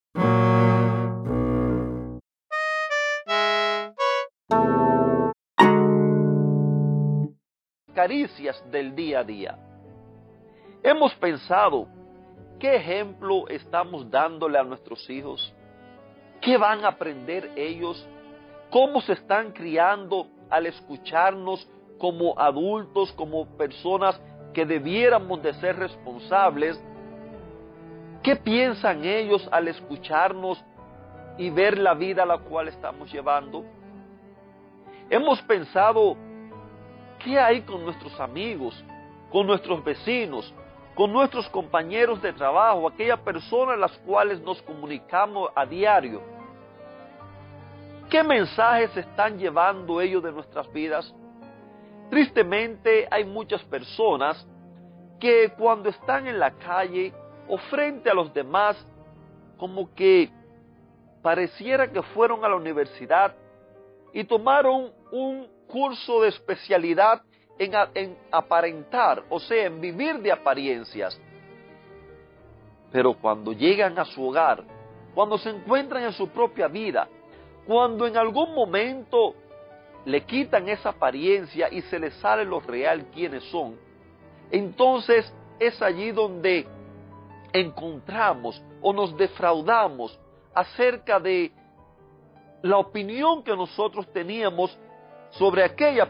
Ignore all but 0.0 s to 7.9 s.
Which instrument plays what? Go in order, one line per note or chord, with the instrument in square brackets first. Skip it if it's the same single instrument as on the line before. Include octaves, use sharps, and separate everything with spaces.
[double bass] A#2 F#3
B1
[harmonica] D#5
D5
G#3 E5
B4 C#5
[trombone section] E2 C3 [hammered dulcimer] A3
[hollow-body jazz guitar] D3 G#3 F#4 A#5